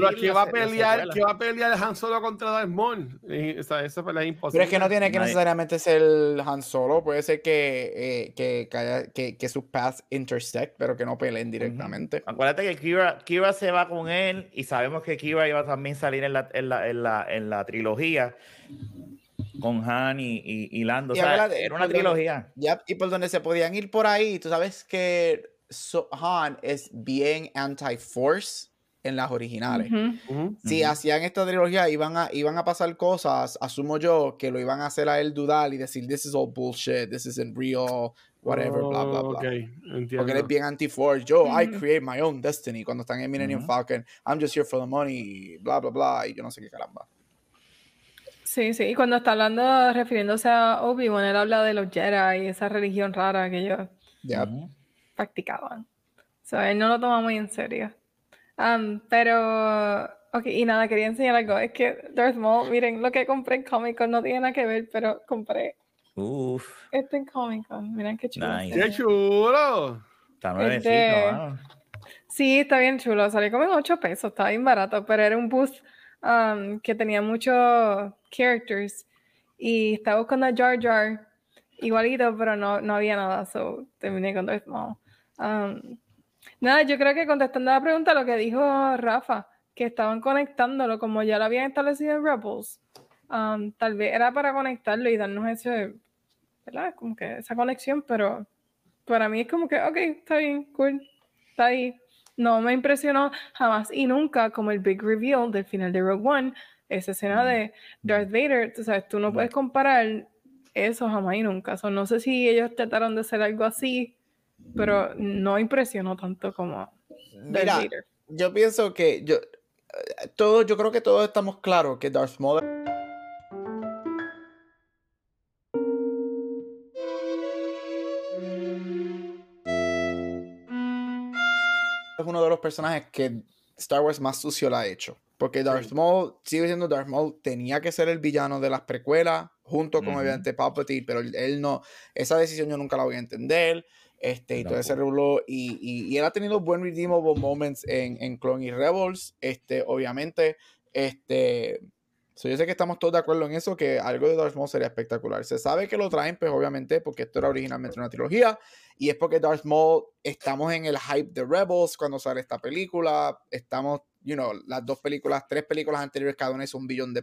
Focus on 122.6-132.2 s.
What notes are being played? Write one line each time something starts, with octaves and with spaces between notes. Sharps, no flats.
D4
F5
G3
A3
E5
E4
G#6
C4 C#4 A#4
E4 B4 C5 C#6
C#5
F#3 F4
F2 E5
B3
F5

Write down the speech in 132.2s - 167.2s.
es uno de los personajes que Star Wars más sucio la ha hecho. Porque Darth Maul, sigue siendo Darth Maul, tenía que ser el villano de las precuelas, junto con Ujú. obviamente Palpatine, pero él, no, esa decisión yo nunca la voy a entender. Este, y todo ese y, y él ha tenido buen redeemable moments en, en Clone y Rebels, este, obviamente, este, so yo sé que estamos todos de acuerdo en eso, que algo de Darth Maul sería espectacular. Se sabe que lo traen, pues obviamente, porque esto era originalmente una trilogía, y es porque Darth Maul, estamos en el hype de Rebels cuando sale esta película, estamos, you know, las dos películas, tres películas anteriores, cada una hizo un billón de